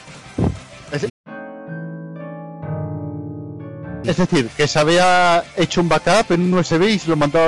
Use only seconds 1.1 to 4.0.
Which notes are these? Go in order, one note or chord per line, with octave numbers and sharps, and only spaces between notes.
A3 C4 D#4 C#5 F#5 G6
E3 G6
C#4 D5
G2 A#2 D3 D#3 G#3
D4 C#5
D#2 F3 A4 G6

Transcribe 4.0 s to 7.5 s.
es decir, que se había hecho un backup en un USB y se lo mandaba